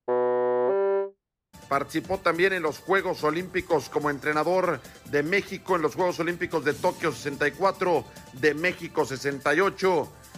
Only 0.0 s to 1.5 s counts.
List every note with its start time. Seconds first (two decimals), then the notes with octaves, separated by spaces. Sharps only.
0.08 B2
0.69 G3